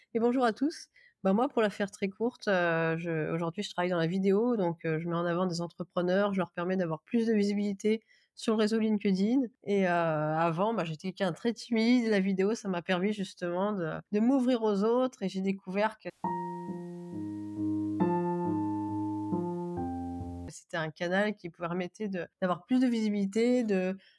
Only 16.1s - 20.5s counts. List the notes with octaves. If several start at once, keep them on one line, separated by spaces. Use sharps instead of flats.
F3 A#5
F3
G#2
G#2
F3 A5
G#2
G#2
F3
F2 G5
F2